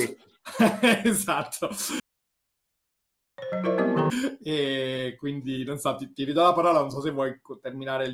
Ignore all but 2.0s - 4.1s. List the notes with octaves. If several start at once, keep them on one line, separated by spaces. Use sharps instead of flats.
C5 C#5
F#3 D#5
E4 F4 A#4 C5 D5 E5
G3 B3 C4 G4 D#5 D6
D#3 E3 G4 A4 G5 A#5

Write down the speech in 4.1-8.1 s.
e quindi non so, ti, ti, ridò la parola, non so se vuoi terminare il